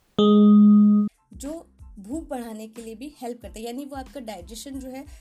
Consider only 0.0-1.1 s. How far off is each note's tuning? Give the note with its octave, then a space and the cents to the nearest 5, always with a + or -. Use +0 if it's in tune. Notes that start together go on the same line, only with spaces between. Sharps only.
G#3 +5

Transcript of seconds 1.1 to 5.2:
जो भूख बढ़ाने के लिए भी हेल्प करता है। यानी वो आपका डाइजेशन जो है,